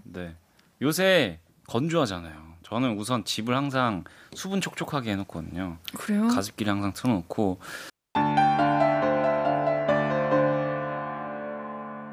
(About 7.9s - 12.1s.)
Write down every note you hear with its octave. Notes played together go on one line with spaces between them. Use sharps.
D2 A5
G5
D3 F5
E5
D2 C5
E5
D3 F5
E5
D2 D5
C5
D3 C5